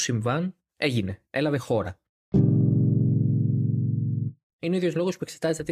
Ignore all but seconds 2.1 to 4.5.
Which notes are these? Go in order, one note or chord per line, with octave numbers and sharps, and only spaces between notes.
A2 C3 D#3 G3